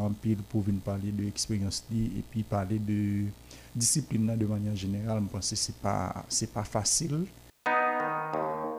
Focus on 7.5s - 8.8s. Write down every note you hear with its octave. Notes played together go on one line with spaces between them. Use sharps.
B3 D#4
D#3
D#2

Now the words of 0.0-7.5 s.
pile, pour venir parler de l'expérience et puis parler de la discipline de manière générale, je pense que ce n'est pas facile